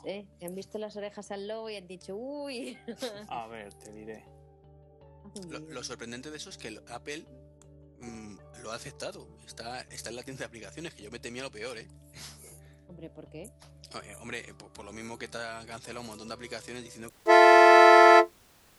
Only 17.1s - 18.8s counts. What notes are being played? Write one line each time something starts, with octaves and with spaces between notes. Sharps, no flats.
F4 A4 E5